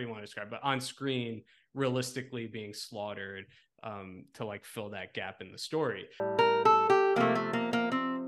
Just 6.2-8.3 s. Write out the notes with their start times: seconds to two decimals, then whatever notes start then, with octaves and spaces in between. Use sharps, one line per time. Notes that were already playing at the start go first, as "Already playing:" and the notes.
Already playing: A2 G3
6.39 A#4
6.65 A4
6.90 G4
7.16 C3 F3 A3 A#3
7.35 A3
7.53 A#3
7.73 A#3
7.92 C4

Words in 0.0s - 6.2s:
you want to describe, it, but on screen, realistically being slaughtered um to like fill that gap in the story.